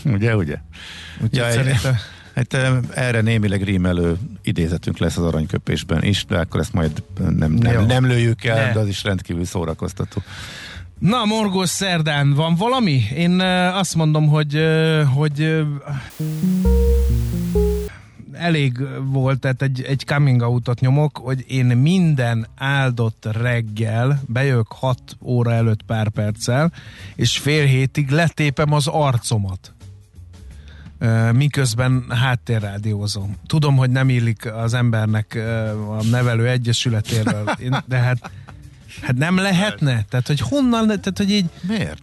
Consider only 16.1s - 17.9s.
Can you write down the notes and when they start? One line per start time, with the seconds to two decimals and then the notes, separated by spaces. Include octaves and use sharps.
16.20 D#3
16.43 F#3
16.65 C2 A#4
16.87 C2
17.10 A#2
17.33 F3
17.55 C2 G#4